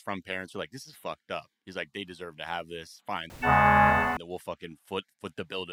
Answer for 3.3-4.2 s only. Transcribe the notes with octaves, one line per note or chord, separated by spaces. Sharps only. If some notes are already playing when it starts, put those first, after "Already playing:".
E2 C#3 G#3 F#5 A5